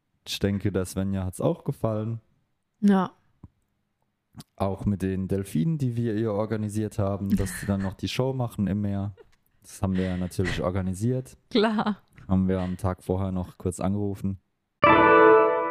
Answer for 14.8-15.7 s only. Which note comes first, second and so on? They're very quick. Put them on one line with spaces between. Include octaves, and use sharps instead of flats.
D5 E4 A5 A4 B4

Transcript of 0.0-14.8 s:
ich denke, der Svenja hat's auch gefallen. Ja, Auch mit den Delfinen, die wir ihr organisiert haben, dass sie dann noch die Show machen im Meer. Das haben wir ja natürlich organisiert. klar, Haben wir am Tag vorher noch kurz angerufen